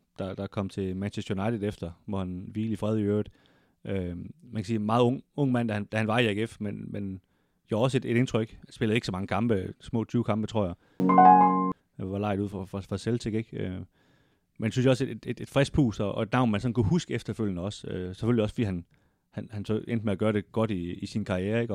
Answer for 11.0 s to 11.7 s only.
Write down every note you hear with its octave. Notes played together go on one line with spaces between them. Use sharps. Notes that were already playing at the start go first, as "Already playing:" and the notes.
Already playing: C#3 F#3 A#3
C6
F#5
G#5
C6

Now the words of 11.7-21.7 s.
Jeg var lejet ud for, for, for Celtic, ikke? Øh, men synes jeg også et, et, et frisk pus, og, og et navn, man sådan kunne huske efterfølgende også. Øh, selvfølgelig også, fordi han, han, han så endte med at gøre det godt i, i sin karriere, ikke?